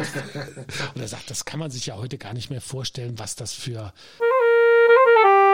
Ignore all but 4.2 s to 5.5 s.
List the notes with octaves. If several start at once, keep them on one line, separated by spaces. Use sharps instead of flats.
A#4
C5
A#4
A#4
C5
A#4
A4
G4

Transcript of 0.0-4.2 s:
das, und er sagt, das kann man sich ja heute gar nicht mehr vorstellen, was das für